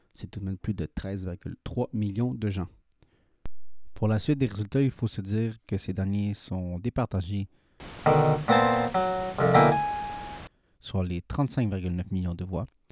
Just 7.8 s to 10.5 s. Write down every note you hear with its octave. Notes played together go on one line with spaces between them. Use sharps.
B2 D3 D#3
A#2 B3 C4 C5 A5
F#3
C2 F2
B2 D3 A#3 E4 G5 G#5
G#5